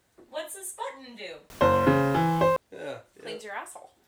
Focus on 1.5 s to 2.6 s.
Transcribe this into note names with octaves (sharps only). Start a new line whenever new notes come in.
F#1 C5
C#3
E3
C5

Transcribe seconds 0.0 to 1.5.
What's this button do?